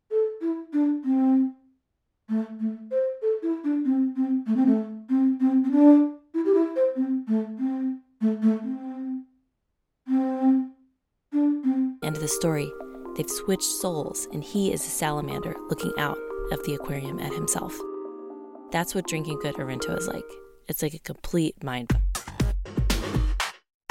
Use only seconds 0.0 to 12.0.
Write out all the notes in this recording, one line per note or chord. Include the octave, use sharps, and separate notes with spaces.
A4
E4
D4
C4
A3
A3
C5
A4
E4
D4
C4
C4
A3
C4
A3
C4
C4
C4
D4
E4
G4
E4
C5
C4
A3
C4
A3
A3
C4
C4
D4
C4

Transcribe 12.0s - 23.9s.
end of the story, they've switched souls and he is a salamander looking out of the aquarium at himself. That's what drinking good Arinto is like. It's like a complete mind.